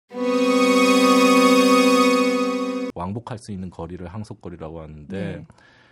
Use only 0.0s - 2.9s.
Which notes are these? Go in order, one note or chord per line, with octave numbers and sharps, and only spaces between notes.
G3 B3 C4 C#6 D#6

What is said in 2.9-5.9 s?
왕복할 수 있는 거리를 항속거리라고 하는데 네.